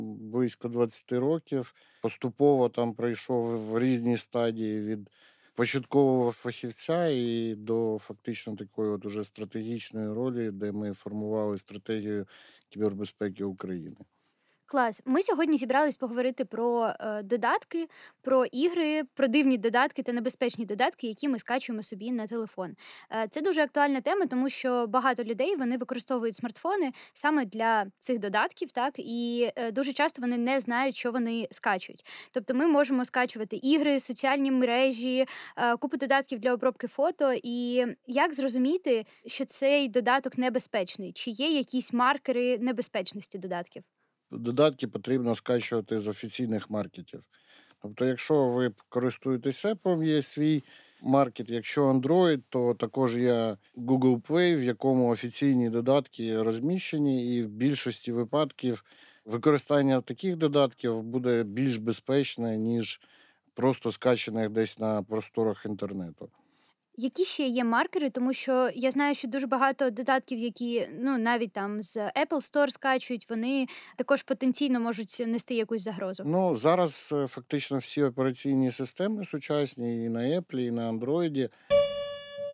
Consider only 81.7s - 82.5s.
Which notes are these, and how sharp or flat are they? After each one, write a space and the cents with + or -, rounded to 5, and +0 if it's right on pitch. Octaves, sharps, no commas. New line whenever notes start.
D5 -45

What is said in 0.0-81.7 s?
близько 20 років. Поступово там пройшов в різні стадії від початкового фахівця і до фактично такої от уже стратегічної ролі, де ми формували стратегію кібербезпеки України. Клас. Ми сьогодні зібрались поговорити про е, додатки, про ігри, про дивні додатки та небезпечні додатки, які ми скачуємо собі на телефон. Е, це дуже актуальна тема, тому що багато людей вони використовують смартфони саме для цих додатків, так і е, дуже часто вони не знають, що вони скачують. Тобто, ми можемо скачувати ігри, соціальні мережі, е, купу додатків для обробки фото. І як зрозуміти, що цей додаток небезпечний? Чи є якісь маркери небезпечності додатків? Додатки потрібно скачувати з офіційних маркетів. Тобто, якщо ви користуєтесь Apple, є свій маркет, якщо Android, то також є Google Play, в якому офіційні додатки розміщені, і в більшості випадків використання таких додатків буде більш безпечне, ніж просто скачаних десь на просторах інтернету. Які ще є маркери, тому що я знаю, що дуже багато додатків, які ну навіть там з Apple Store скачують, вони також потенційно можуть нести якусь загрозу. Ну зараз е, фактично всі операційні системи сучасні і на Apple, і на Android,